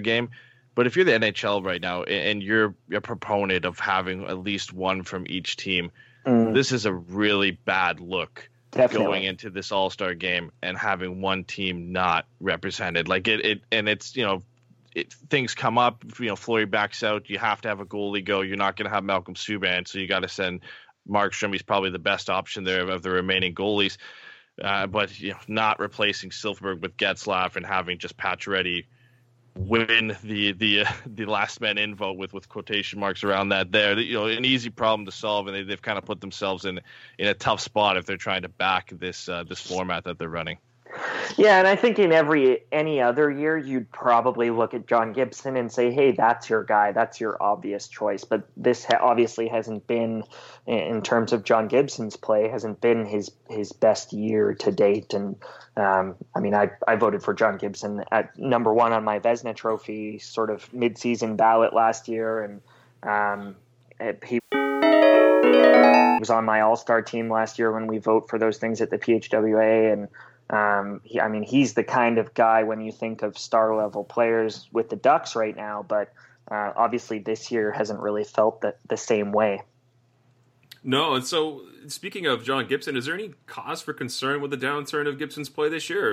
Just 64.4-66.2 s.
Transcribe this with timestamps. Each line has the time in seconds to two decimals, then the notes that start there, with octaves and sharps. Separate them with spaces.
64.52 C#4 G#4
64.82 D#4 E5
64.86 G#4
64.92 D#5
65.02 C#5
65.13 D#4 F#4 A4
65.43 B3 D#4 G#4 B4
65.53 C#5
65.59 E5
65.64 D#5
65.74 B3 E4 A4 F#5
65.84 G#5
65.94 A5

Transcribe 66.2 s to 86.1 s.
was on my All Star team last year when we vote for those things at the PHWA and. Um, he, I mean, he's the kind of guy when you think of star level players with the Ducks right now, but uh, obviously this year hasn't really felt the, the same way. No, and so speaking of John Gibson, is there any cause for concern with the downturn of Gibson's play this year,